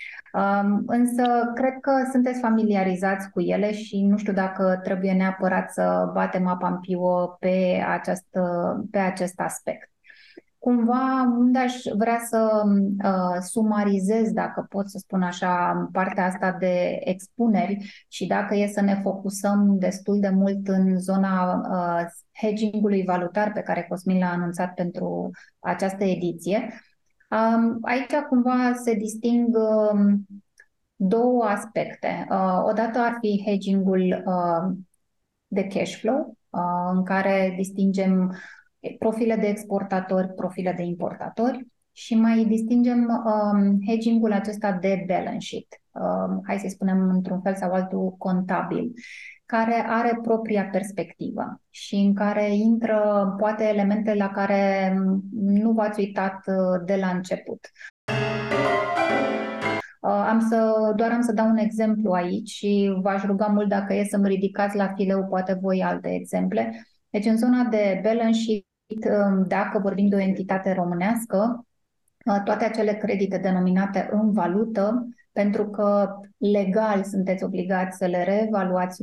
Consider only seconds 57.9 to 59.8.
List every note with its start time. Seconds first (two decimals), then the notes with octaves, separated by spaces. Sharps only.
58.08 C2 G#3 A3 G#4 E7 F7
58.51 C2 C3 G#3 C#4 D5 B6
58.65 D#5 F5 C6
58.96 E4 E5 F#5 G5 D7
59.09 G3 A3 C4 C#4
59.62 G#1 A3 E4 G4 C7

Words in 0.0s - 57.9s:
Um, însă cred că sunteți familiarizați cu ele și nu știu dacă trebuie neapărat să batem apa în piuă pe, această, pe acest aspect. Cumva, unde aș vrea să uh, sumarizez, dacă pot să spun așa, partea asta de expuneri și dacă e să ne focusăm destul de mult în zona uh, hedging-ului valutar pe care Cosmin l-a anunțat pentru această ediție, um, aici cumva se disting uh, două aspecte. Uh, odată ar fi hedging-ul uh, de cash flow, uh, în care distingem profile de exportatori, profile de importatori și mai distingem um, hedging-ul acesta de balance sheet, um, hai să spunem într-un fel sau altul contabil, care are propria perspectivă și în care intră poate elemente la care nu v-ați uitat uh, de la început.